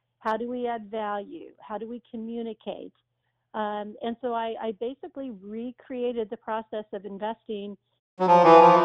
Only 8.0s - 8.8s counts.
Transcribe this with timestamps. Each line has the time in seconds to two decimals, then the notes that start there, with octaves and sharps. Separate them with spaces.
8.20 F#3
8.27 F3
8.44 E3
8.60 F3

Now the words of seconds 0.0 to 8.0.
How do we add value? How do we communicate? Um, and so I, I basically recreated the process of investing